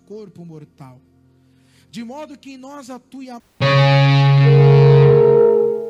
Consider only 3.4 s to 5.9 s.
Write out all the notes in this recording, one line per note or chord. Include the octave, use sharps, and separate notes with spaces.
C#3 C#5
A3 G#4 A#4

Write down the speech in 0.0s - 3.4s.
corpo mortal. De modo que em nós atue a